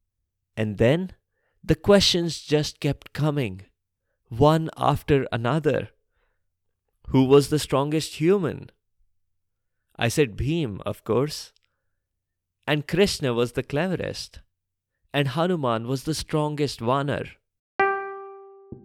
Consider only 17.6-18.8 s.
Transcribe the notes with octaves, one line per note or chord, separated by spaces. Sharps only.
G4